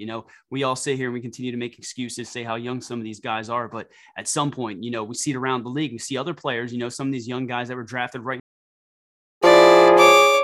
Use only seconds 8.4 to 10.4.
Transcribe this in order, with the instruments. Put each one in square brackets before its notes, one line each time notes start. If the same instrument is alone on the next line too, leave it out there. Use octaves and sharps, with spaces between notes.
[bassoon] F3 [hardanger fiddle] E4 D5 [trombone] G#4
[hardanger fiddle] C#5 D6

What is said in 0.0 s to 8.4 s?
You know, we all sit here and we continue to make excuses, say how young some of these guys are, but at some point, you know, we see it around the league. We see other players, you know, some of these young guys that were drafted right